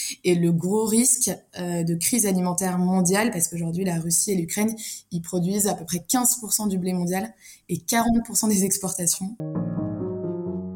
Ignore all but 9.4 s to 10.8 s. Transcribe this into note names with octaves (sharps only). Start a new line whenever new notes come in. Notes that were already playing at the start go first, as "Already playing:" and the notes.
Already playing: D#3 C#5
A#1
G#2
F#3
F3
F#2